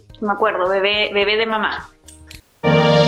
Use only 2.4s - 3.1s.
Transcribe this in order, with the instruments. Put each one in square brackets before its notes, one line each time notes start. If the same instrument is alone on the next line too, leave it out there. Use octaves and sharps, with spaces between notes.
[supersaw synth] F2 D#3 A#3 A#4 D5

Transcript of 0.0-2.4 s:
me acuerdo, bebé, bebé de mamá.